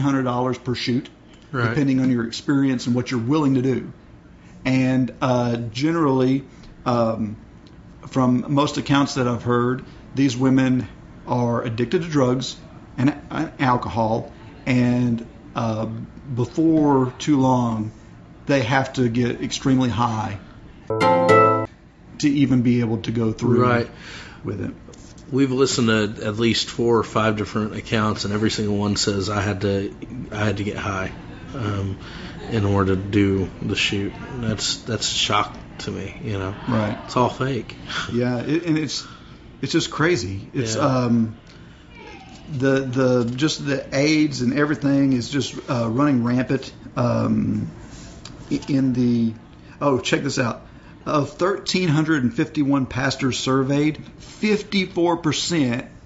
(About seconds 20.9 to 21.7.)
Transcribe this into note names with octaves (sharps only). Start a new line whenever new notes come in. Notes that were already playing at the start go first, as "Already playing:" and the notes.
Already playing: A2
F3 C4 F4 F5
A2 E5